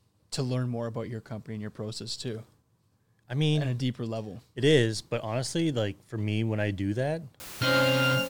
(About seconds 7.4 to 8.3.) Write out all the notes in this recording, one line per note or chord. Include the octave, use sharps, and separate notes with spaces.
C3 C#4 C5 D#5 F6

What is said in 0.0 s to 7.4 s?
to learn more about your company and your process too, I mean, at a deeper level. It is, but honestly, like for me, when I do that,